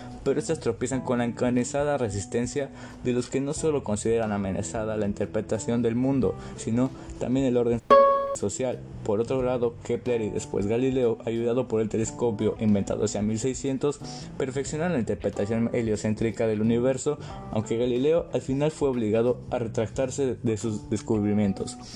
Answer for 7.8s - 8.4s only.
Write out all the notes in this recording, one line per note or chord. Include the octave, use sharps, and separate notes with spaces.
C#5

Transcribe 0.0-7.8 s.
pero estas tropiezan con la encarnizada resistencia de los que no solo consideran amenazada la interpretación del mundo, sino también el orden